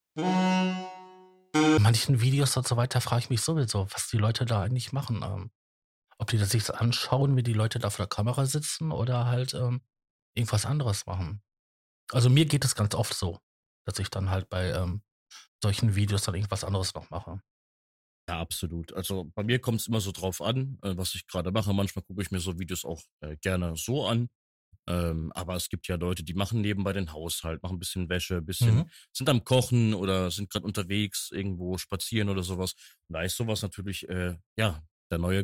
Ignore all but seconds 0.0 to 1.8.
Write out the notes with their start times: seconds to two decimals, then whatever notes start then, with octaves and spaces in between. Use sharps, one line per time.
0.17 D#3
0.23 F#3
1.55 D#3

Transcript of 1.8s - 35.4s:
manchen Videos und so weiter frage ich mich sowieso, was die Leute da eigentlich machen. Ähm, ob die das sich anschauen, wie die Leute da vor der Kamera sitzen oder halt ähm, irgendwas anderes machen. Also mir geht es ganz oft so, dass ich dann halt bei ähm, solchen Videos dann irgendwas anderes noch mache. Ja, absolut. Also bei mir kommt es immer so drauf an, äh, was ich gerade mache. Manchmal gucke ich mir so Videos auch äh, gerne so an. Ähm, aber es gibt ja Leute, die machen nebenbei den Haushalt, machen ein bisschen Wäsche, ein bisschen, Mhm. sind am Kochen oder sind gerade unterwegs, irgendwo spazieren oder sowas. Und da ist sowas natürlich, äh, ja, der neue